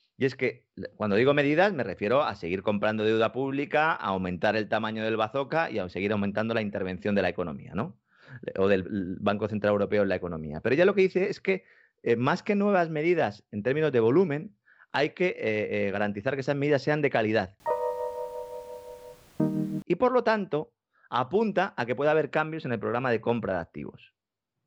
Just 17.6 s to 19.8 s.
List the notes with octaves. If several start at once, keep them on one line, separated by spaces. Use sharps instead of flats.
B4 D5 D#5 A#5
D#3 G3 A#3 D#4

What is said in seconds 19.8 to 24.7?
Y por lo tanto, apunta a que pueda haber cambios en el programa de compra de activos.